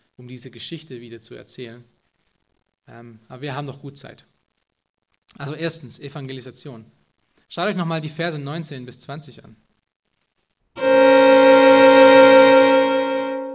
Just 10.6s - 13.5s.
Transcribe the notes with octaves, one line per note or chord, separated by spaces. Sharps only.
C#4 A#4 C5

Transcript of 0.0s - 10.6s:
um diese Geschichte wieder zu erzählen. Ähm, aber wir haben noch gut Zeit. Also erstens, Evangelisation. Schaut euch nochmal die Verse 19 bis 20 an.